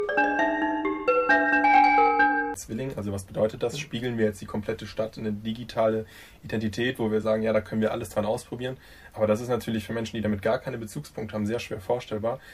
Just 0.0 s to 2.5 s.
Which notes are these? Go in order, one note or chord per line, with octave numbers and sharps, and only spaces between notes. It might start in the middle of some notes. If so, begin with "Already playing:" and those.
Already playing: G#4
D5
D4
D#5
D#4 E5
D#4
G4
B4
D4 E5
D4
G#5
D4 G5
G#5
A#4
D4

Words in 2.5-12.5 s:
Zwilling. Also was bedeutet das? Spiegeln wir jetzt die komplette Stadt in eine digitale Identität, wo wir sagen, ja, da können wir alles dran ausprobieren. Aber das ist natürlich für Menschen, die damit gar keine Bezugspunkte haben, sehr schwer vorstellbar.